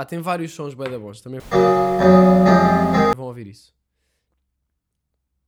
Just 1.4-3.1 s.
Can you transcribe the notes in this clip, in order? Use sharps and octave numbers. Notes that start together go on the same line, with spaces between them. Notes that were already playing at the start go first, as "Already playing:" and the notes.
C#3 F#3 A#3
E2 C#3 F#3
F2 C3 F3 G#3 C#4
D#3 G#3 C4